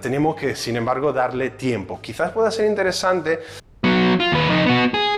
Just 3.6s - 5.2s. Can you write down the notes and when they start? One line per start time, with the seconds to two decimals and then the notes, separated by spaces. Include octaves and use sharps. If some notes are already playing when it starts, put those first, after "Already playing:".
3.84 F#3 B3
4.20 F4
4.32 D#2 B4
4.49 F2 D#4
4.66 B3 F#4
4.94 G#4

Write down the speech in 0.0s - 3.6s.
Tenemos que, sin embargo, darle tiempo. Quizás pueda ser interesante